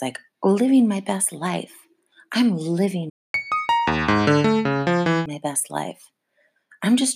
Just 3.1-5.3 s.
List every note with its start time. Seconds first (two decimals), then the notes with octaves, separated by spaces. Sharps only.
3.34 C#7
3.52 D#6
3.69 A#5
3.87 D#2
4.08 G#2
4.27 D3
4.44 A3
4.65 C#3
4.87 F3
5.06 E3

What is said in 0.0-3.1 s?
like living my best life. I'm living